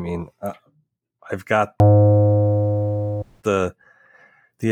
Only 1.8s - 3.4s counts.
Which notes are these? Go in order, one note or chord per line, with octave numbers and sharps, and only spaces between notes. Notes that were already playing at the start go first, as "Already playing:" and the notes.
Already playing: G#2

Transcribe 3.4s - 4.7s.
the the